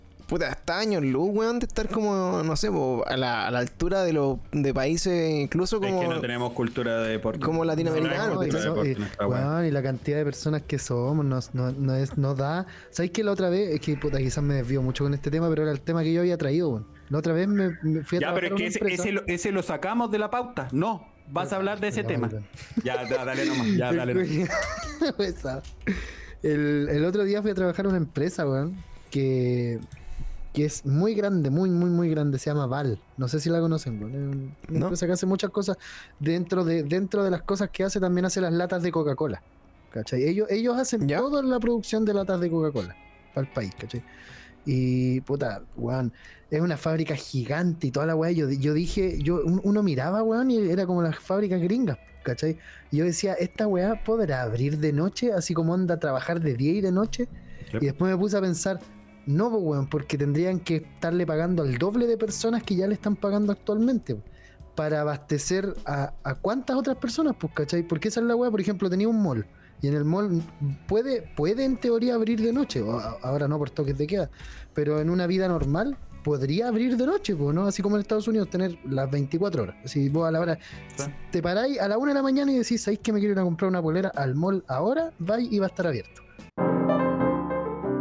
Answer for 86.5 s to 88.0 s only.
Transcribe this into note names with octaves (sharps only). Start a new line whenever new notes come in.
F1 F2 D3 G3 C4 C5
A4
C5
D5
C5
D2 D3 F3 C5
C5
A4
C3 G3 D4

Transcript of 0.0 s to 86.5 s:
puta, está años luz, weón, de estar como, no sé, po, a, la, a la altura de los de países, incluso como... es que no tenemos cultura de deporte. como latinoamericano, No, No, y, en la cantidad de personas que somos nos, no, no es, nos da. ¿Sabes que la otra vez? Es que puta, quizás me desvío mucho con este tema, pero era el tema que yo había traído, weón. La otra vez me, me fui a Ya, pero es que ese, ese, lo, ese lo sacamos de la pauta. No, vas a hablar de ese No, tema. no. Ya, ya, dale nomás. Ya, dale nomás. El, el otro día fui a trabajar a una empresa, weón, que, que es muy grande, muy, muy, muy grande. Se llama Val. No sé si la conocen, un- una No. empresa que hace muchas cosas. Dentro de, dentro de las cosas que hace, también hace las latas de Coca-Cola. ¿Cachai? Ellos, ellos hacen ¿Ya? toda la producción de latas de Coca-Cola para el país, ¿cachai? Y puta, weón, es una fábrica gigante y toda la weá. Yo, yo dije, yo, un- uno miraba, weón, y era como las fábricas gringas, ¿cachai? Y yo decía, esta weá podrá abrir de noche, así como anda a trabajar de día y de noche. Y después me puse a pensar, no, pues, weón, porque tendrían que estarle pagando al doble de personas que ya le están pagando actualmente. Para abastecer a, a cuántas otras personas, pues, ¿cachai? Porque esa es la weá, por ejemplo, tenía un mall. Y en el mall puede, puede en teoría abrir de noche. ahora no por toques de queda. Pero en una vida normal podría abrir de noche, pues, ¿no? Así como en Estados Unidos tener las 24 horas. Si vos a la hora Sí. te paráis a la una de la mañana y decís, ¿sabéis que me quiero ir a comprar una polera al mall ahora? Vais y va a estar abierto.